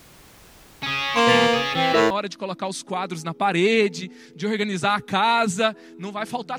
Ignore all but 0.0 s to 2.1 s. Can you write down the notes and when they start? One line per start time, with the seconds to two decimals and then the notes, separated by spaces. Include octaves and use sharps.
0.83 C#4 G#4
1.16 A#3 C6 E7
1.27 E2 B2 B4 A6 F7
1.53 C#4 G#4
1.75 E3 C4
1.94 A2 E4 A#4 E5